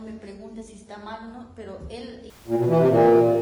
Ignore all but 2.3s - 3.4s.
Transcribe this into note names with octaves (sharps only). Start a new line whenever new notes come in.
A#2
B2
E3
C3
A#2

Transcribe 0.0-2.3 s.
me pregunte si está mal o no, pero él